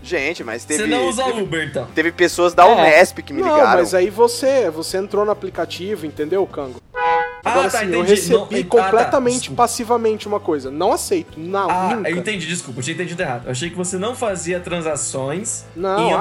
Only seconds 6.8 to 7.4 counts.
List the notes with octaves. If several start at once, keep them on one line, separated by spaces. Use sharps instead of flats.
G#4 B4